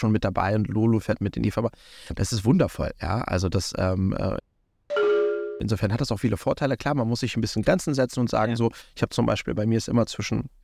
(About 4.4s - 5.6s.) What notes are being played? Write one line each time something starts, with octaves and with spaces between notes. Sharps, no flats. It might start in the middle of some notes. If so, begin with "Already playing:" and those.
D5
G#4
F4